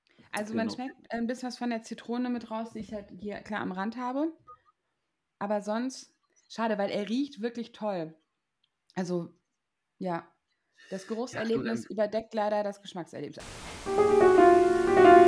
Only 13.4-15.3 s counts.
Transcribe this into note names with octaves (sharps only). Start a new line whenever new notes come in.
G4
G#4
G4
F#4
F4
G4
F#4
F4